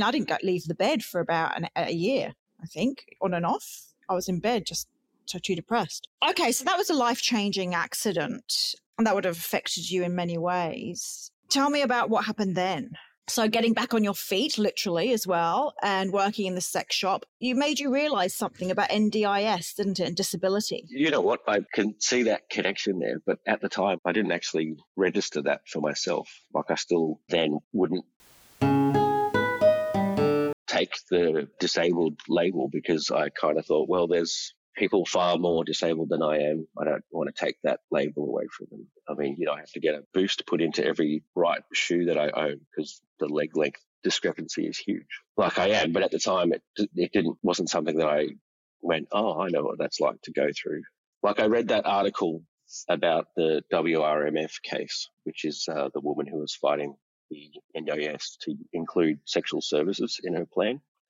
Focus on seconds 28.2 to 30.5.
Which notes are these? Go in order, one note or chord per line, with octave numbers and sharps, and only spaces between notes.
C#3
G#4
B4
D#5
G3
D3